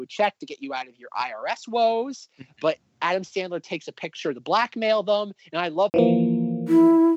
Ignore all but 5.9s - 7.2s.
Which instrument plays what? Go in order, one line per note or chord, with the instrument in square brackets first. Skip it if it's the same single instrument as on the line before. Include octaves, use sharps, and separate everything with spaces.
[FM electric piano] E3 F3 A#3
[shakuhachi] E4